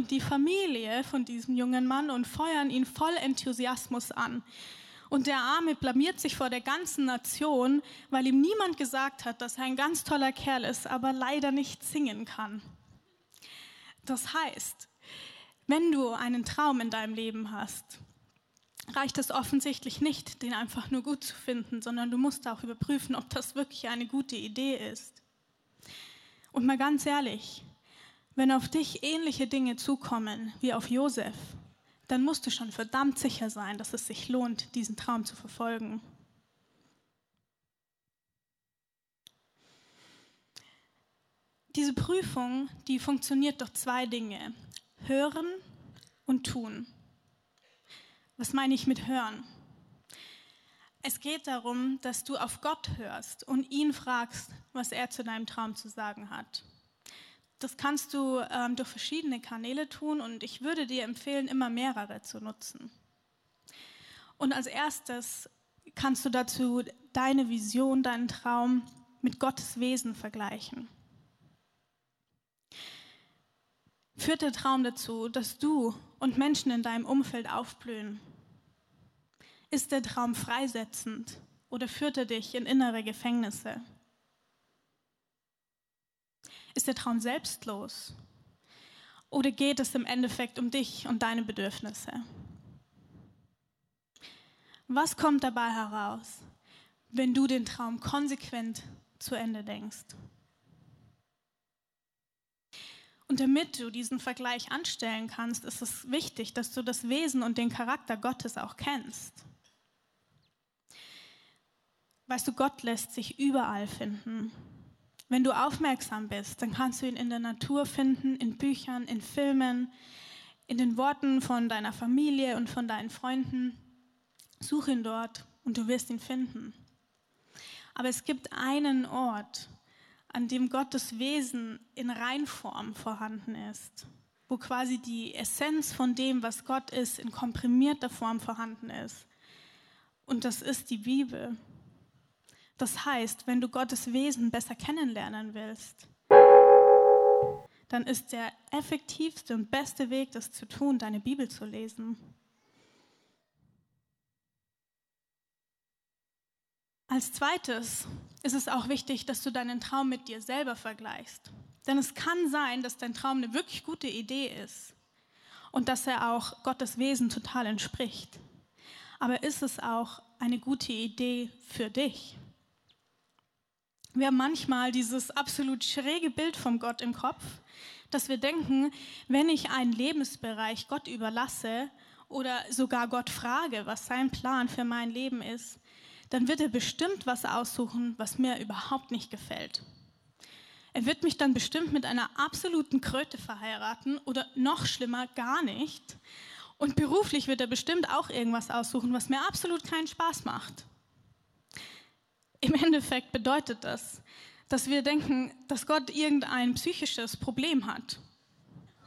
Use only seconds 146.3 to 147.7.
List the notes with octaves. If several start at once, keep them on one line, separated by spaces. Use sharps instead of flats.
G#4 B4 C#5 G5 G#5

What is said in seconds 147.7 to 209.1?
dann ist der effektivste und beste Weg, das zu tun, deine Bibel zu lesen. Als zweites ist es auch wichtig, dass du deinen Traum mit dir selber vergleichst. Denn es kann sein, dass dein Traum eine wirklich gute Idee ist und dass er auch Gottes Wesen total entspricht. Aber ist es auch eine gute Idee für dich? Wir haben manchmal dieses absolut schräge Bild vom Gott im Kopf, dass wir denken, wenn ich einen Lebensbereich Gott überlasse oder sogar Gott frage, was sein Plan für mein Leben ist, dann wird er bestimmt was aussuchen, was mir überhaupt nicht gefällt. Er wird mich dann bestimmt mit einer absoluten Kröte verheiraten oder noch schlimmer gar nicht. Und beruflich wird er bestimmt auch irgendwas aussuchen, was mir absolut keinen Spaß macht. Im Endeffekt bedeutet das, dass wir denken, dass Gott irgendein psychisches Problem hat.